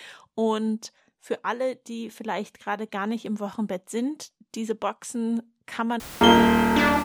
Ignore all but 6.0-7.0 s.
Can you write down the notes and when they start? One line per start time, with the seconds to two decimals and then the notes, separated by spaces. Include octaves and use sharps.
6.21 D#1 A#3 F4 A4 D#5 A5 G7
6.76 D4